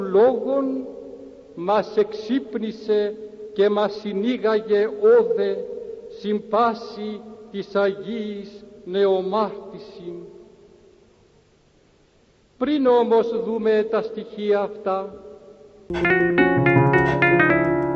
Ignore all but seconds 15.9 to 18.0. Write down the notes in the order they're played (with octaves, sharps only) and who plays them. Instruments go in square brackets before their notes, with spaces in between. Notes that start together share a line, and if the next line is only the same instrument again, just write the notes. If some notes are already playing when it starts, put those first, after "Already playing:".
Already playing: [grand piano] F3
[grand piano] F3 [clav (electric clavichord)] F4
[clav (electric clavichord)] F#4
[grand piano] F3
[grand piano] C#4 [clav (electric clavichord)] F#4
[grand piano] C#3
[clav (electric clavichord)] F4
[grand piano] C#3
[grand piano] F3 [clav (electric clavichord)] F#4
[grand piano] D4
[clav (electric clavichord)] F4
[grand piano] F3
[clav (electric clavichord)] D#4
[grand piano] D4 [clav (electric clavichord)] E4
[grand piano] F3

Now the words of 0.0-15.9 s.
λόγων μας εξύπνησε και μας συνήγαγε όδε συμπάση της Αγίης νεομάρτηση. Πριν όμως δούμε τα στοιχεία αυτά,